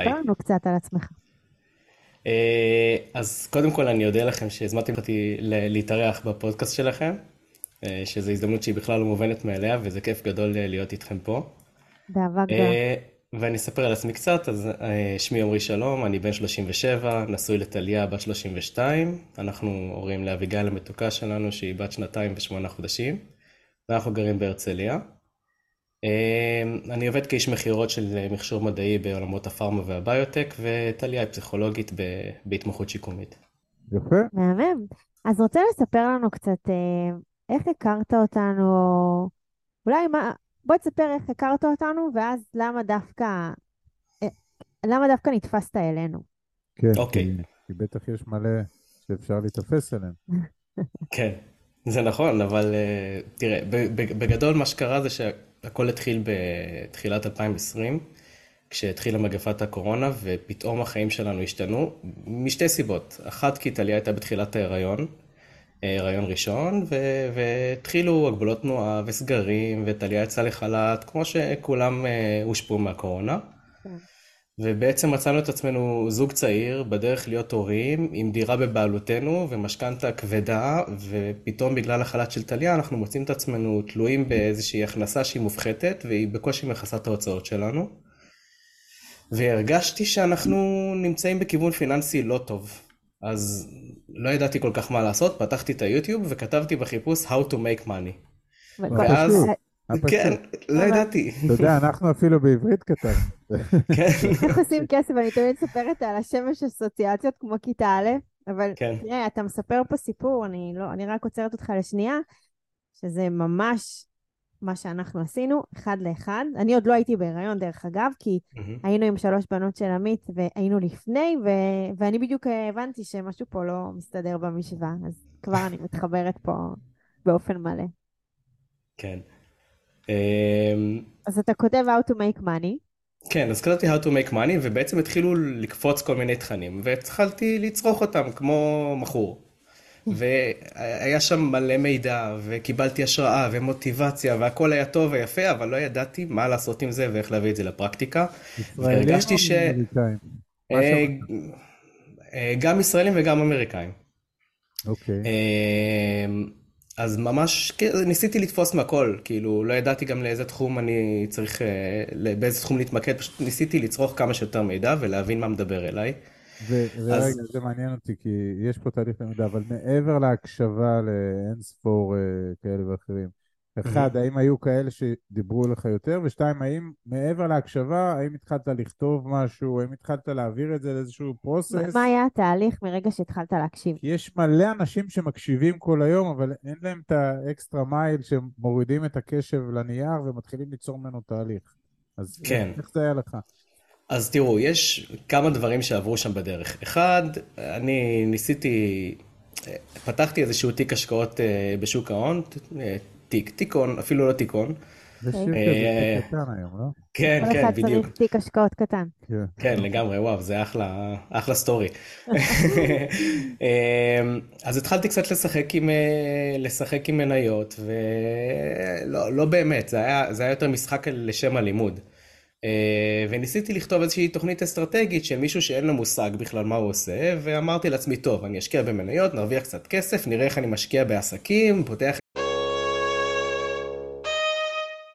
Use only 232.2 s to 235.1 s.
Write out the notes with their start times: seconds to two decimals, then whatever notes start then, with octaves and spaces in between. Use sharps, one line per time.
232.36 C#2 C#5
234.24 D#5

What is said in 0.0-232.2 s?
לנו קצת על עצמך. אה, אז קודם כל אני אודה לכם שהזמנתם אותי להתארח בפודקאסט שלכם, אה, שזו הזדמנות שהיא בכלל לא מובנת מאליה, וזה כיף גדול אה, להיות איתכם פה. באהבה גדולה. ואני אספר על עצמי קצת, אז אה, שמי עמרי שלום, אני בן 37, נשוי לטליה בת 32, אנחנו הורים לאביגיל המתוקה שלנו שהיא בת שנתיים ושמונה חודשים, ואנחנו גרים בהרצליה. אה, אני עובד כאיש מכירות של מכשור מדעי בעולמות הפארמה והביוטק, וטליה היא פסיכולוגית בהתמחות שיקומית. יפה. מהמם. אז רוצה לספר לנו קצת אה, איך הכרת אותנו, אולי מה, בוא תספר איך הכרת אותנו, ואז למה דווקא, אה, למה דווקא נתפסת אלינו. כן, אוקיי. כי, כי בטח יש מלא שאפשר להיתפס אליהם. כן, זה נכון, אבל אה, תראה, בגדול מה שקרה זה שהכל התחיל בתחילת 2020, כשהתחילה מגפת הקורונה, ופתאום החיים שלנו השתנו, משתי סיבות. אחת, כי טליה הייתה בתחילת ההיריון, הריון ראשון, ו- והתחילו הגבלות תנועה וסגרים, וטליה יצאה לחל"ת, כמו שכולם אה, הושפעו מהקורונה. כן. ובעצם מצאנו את עצמנו זוג צעיר בדרך להיות הורים עם דירה בבעלותנו ומשכנתה כבדה ופתאום בגלל החל"ת של טליה אנחנו מוצאים את עצמנו תלויים באיזושהי הכנסה שהיא מופחתת והיא בקושי מכסה את ההוצאות שלנו. והרגשתי שאנחנו נמצאים בכיוון פיננסי לא טוב. אז לא ידעתי כל כך מה לעשות, פתחתי את היוטיוב וכתבתי בחיפוש How to make money. ואז. אה. כן, לא ידעתי. אתה יודע, אנחנו אפילו בעברית כתבנו. כן, איך עושים כסף? אני תמיד מספרת על השמש אסוציאציות כמו כיתה א', אבל כן, תראה, אתה מספר פה סיפור, לא, אני רק עוצרת אותך לשנייה, שזה ממש מה שאנחנו עשינו, אחד לאחד. אני עוד לא הייתי בהיריון, דרך אגב, כי מהמם. היינו עם שלוש בנות של עמית והיינו לפני, ו... ואני בדיוק אה, הבנתי שמשהו פה לא מסתדר במשוואה, אז כבר אני מתחברת פה באופן מלא. כן. אז אתה כותב How to make money, כן, אז כתבתי How to make money, ובעצם התחילו לקפוץ כל מיני תכנים, והתחלתי לצרוך אותם כמו מכור. והיה שם מלא מידע, וקיבלתי השראה ומוטיבציה, והכל היה טוב ויפה, אבל לא ידעתי מה לעשות עם זה ואיך להביא את זה לפרקטיקה. והרגשתי ש... אה? אה, גם ישראלים וגם אמריקאים. אוקיי. אמ, אז ממש כן, ניסיתי לתפוס מהכל, כאילו לא ידעתי גם לאיזה תחום אני צריך, אה, באיזה תחום להתמקד, פשוט ניסיתי לצרוך כמה שיותר מידע ולהבין מה מדבר אליי. ו- ורגע, אז זה מעניין אותי, כי יש פה תהליך למידה, אבל מעבר להקשבה לאין ספור אה, כאלה ואחרים, אחד, האם היו כאלה שדיברו לך יותר? ושתיים, האם מעבר להקשבה, האם התחלת לכתוב משהו? האם התחלת להעביר את זה לאיזשהו process? מה היה התהליך מרגע שהתחלת להקשיב? כי יש מלא אנשים שמקשיבים כל היום, אבל אין להם את ה extra mile שמורידים את הקשב לנייר ומתחילים ליצור ממנו תהליך. אז כן, איך זה היה לך? אז תראו, יש כמה דברים שעברו שם בדרך. אחד, אני ניסיתי, אה, פתחתי איזשהו תיק השקעות אה, בשוק ההון, אה, תיק, תיקון, אפילו לא תיקון. זה אוקיי. שיר כזה אה, קטן היום, לא? כן, כל כן, אחד בדיוק. צריך תיק השקעות קטן. כן. כן, לגמרי, וואו, זה אחלה, אחלה סטורי. אמ, אז התחלתי קצת לשחק עם, אה, לשחק עם מניות, ולא לא באמת, זה היה, זה היה יותר משחק לשם הלימוד. אה, וניסיתי לכתוב איזושהי תוכנית אסטרטגית של מישהו שאין לו מושג בכלל מה הוא עושה, ואמרתי לעצמי, טוב, אני אשקיע במניות, נרוויח קצת כסף, נראה איך אני משקיע בעסקים, פותח